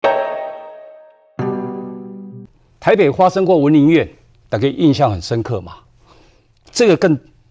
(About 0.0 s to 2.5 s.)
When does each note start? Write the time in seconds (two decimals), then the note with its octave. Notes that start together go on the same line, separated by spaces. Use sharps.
0.04 A4 C#5 D#5 E5 G5 A#5
1.39 B2 G3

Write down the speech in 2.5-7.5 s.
台北发生过文林院，大家印象很深刻嘛。这个更